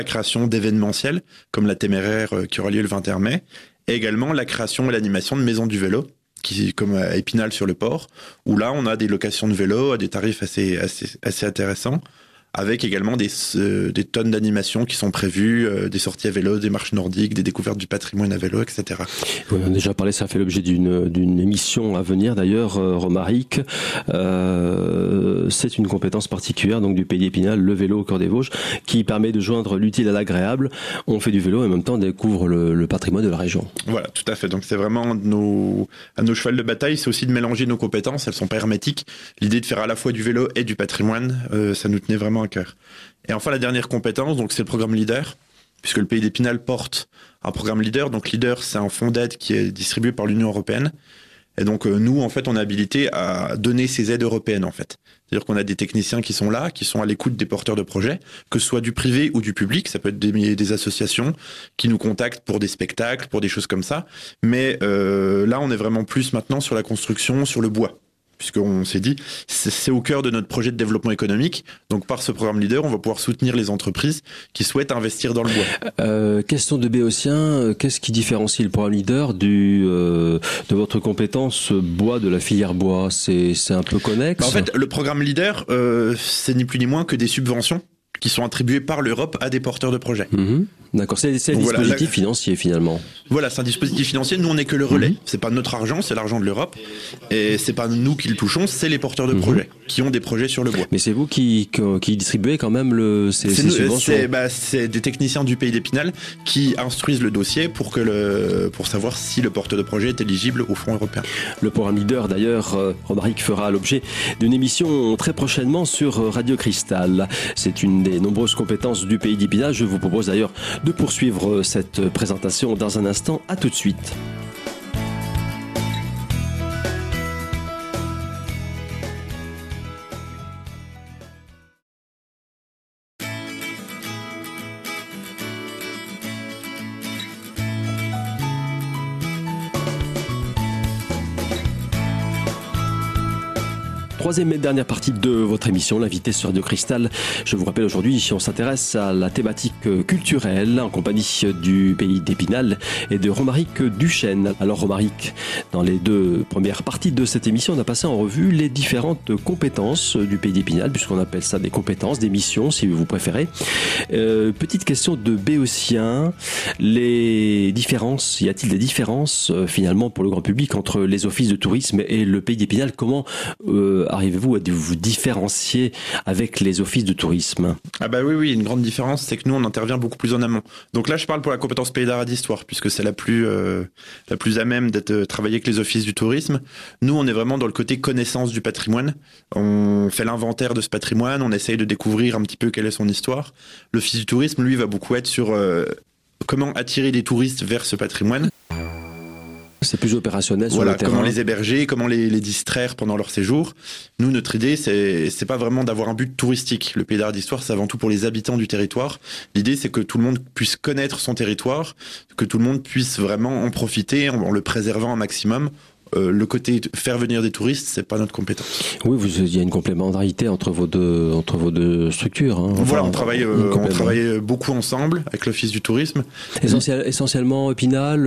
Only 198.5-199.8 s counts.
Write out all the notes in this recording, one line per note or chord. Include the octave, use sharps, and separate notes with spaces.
E2 D7